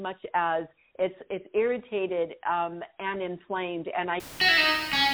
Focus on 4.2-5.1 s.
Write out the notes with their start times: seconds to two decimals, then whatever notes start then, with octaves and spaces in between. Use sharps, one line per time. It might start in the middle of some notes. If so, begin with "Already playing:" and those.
4.41 F#4
4.49 E4
4.58 D#4
4.93 C#4